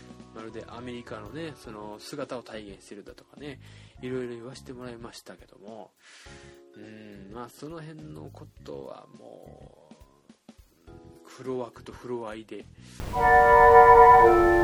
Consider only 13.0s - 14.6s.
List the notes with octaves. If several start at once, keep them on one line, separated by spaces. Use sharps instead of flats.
A#4 D5 F#5 B5
F4 A4 D5 G5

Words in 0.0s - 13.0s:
まるでアメリカのねその姿を体現してるだとかねいろいろ言わせてもらいましたけどもうんまあその辺のことはもうフロ枠とフロアイで